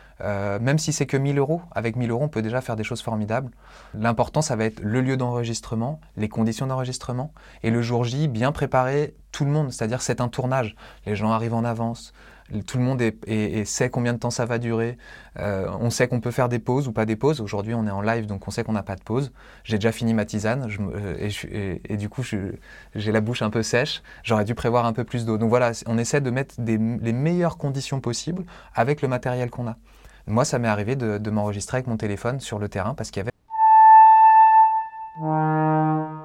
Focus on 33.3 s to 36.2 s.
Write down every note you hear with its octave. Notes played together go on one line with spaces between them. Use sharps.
A5
D#3